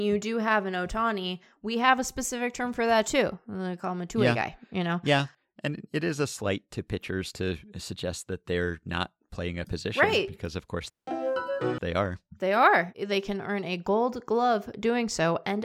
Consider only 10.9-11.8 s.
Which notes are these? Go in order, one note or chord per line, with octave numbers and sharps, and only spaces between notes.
C4 E4
C5
B5 E6 F#6
C#5
B2 D#3 B3 F#4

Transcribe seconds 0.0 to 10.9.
you do have an Ohtani, we have a specific term for that too. They call him a two-way Yeah. guy. You know, Yeah. And it is a slight to pitchers to suggest that they're not playing a position. Right. Because, of course,